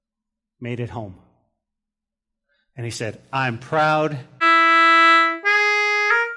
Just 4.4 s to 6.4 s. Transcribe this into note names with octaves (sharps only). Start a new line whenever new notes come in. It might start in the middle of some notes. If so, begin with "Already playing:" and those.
Already playing: E4
G#4
A#4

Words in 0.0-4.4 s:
made it home. And he said, I'm proud